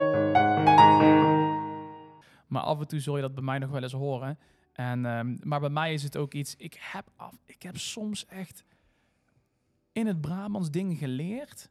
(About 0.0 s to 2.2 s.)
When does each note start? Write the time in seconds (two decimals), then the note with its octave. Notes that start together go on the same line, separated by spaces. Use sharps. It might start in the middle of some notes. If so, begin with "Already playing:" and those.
Already playing: D#3 C#5
0.13 G#2
0.35 G#2 F#5
0.57 D#3
0.67 G#5
0.78 G#2 A#5
1.00 D#3
1.22 D#3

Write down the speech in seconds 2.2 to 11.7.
Maar af en toe zul je dat bij mij nog wel eens horen. En, ehm, maar bij mij is het ook iets, ik heb, af, ik heb soms echt in het Brabants dingen geleerd.